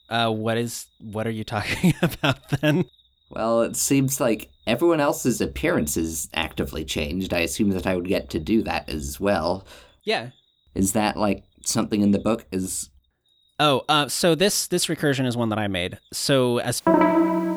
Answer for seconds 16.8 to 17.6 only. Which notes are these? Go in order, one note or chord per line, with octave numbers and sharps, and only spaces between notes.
F#3 E4
D#4
E4